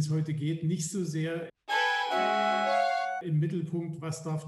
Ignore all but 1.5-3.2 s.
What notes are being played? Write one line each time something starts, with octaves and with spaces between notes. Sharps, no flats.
A4 B4 G5 G#5 G#6
G#3 C#4 F#4 E5 F#5
C#5 F5